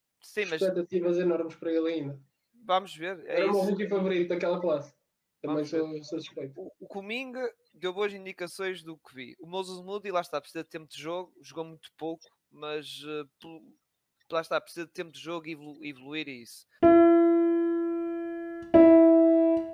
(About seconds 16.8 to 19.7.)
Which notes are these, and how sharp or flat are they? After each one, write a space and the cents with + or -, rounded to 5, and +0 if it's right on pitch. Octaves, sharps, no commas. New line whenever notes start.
E4 +40
E4 -5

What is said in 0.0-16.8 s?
Sim, mas... expectativas enormes para ele ainda. Vamos ver. É Era o meu rookie favorito daquela classe. Também sou, sou suspeito. O, o Cominga deu boas indicações do que vi. O Moses Moody, lá está, precisa de tempo de jogo, jogou muito pouco, mas uh, lá está, precisa de tempo de jogo e evolu evoluir isso.